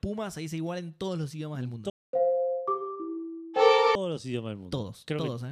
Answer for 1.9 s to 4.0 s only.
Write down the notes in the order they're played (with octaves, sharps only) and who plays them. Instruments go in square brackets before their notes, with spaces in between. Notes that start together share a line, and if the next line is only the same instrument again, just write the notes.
[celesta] C5 F5
G4 D6
E4
[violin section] A4 A#4 D6 [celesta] C5 G5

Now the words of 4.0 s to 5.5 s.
todos los idiomas del mundo. Todos, Creo todos, que ¿eh?